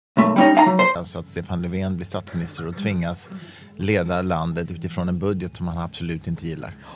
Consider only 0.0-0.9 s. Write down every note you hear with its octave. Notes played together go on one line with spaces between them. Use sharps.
B1 F#2 A3
G3 C#4 D#4
D#4 F5 A#5
F#3
C5